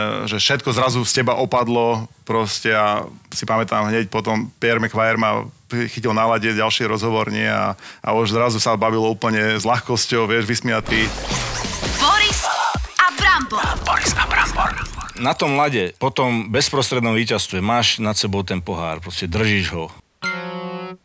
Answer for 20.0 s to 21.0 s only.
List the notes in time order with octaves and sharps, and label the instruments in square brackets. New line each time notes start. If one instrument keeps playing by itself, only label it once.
[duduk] F3 [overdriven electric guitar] F#3 [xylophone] F6 C7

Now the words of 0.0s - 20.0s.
že všetko zrazu z teba opadlo proste a si pamätám hneď potom Pierre McQuire ma chytil na lade ďalší rozhovor nie, a, a už zrazu sa bavilo úplne s ľahkosťou, vieš, vysmiatý. Boris a Brambor. Boris a Brambor. Na tom lade, po tom bezprostrednom víťazstve, máš nad sebou ten pohár, proste držíš ho,